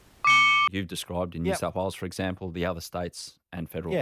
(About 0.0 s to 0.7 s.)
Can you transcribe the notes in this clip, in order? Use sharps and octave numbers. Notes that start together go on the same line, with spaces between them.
D6 C#7 G7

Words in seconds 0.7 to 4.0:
you've described in New yep. South Wales, for example, the other states and federal yeah.